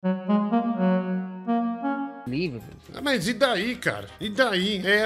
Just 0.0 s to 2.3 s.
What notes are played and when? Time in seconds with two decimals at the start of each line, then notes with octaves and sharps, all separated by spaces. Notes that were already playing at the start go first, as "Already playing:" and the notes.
0.04 F#3
0.29 G#3
0.52 A#3
0.76 F#3
1.47 A#3
1.83 C#4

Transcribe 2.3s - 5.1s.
livre. Ah, Mas e daí, cara? E daí? É